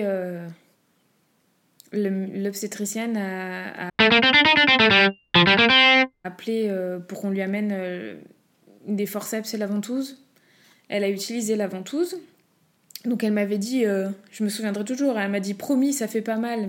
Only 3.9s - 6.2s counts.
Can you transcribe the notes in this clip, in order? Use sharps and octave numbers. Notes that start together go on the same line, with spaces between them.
A3
A#3
C4
D4
D#4
D4
C4
A3
G3
F3
G3
A#3
C4